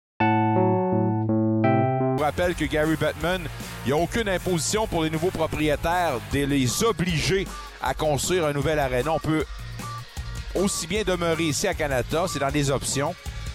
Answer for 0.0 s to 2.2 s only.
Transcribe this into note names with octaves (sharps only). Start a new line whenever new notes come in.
A2 F#5 A5
F#3
A2
A2
C3 E5 G5
C3